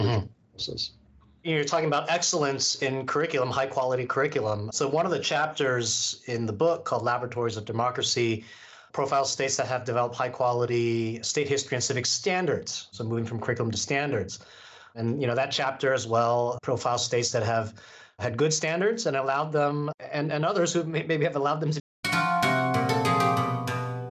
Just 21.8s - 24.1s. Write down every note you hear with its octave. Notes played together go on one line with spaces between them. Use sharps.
F#4
F3 F4
C3 F#4
A#2
A4
F3 G#4
G4
B2
B2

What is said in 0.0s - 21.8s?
mm-hmm. process. You're talking about excellence in curriculum, high quality curriculum. So, one of the chapters in the book called Laboratories of Democracy profile states that have developed high quality state history and civic standards. So moving from curriculum to standards. And you know that chapter as well profile states that have had good standards and allowed them and, and others who maybe have allowed them to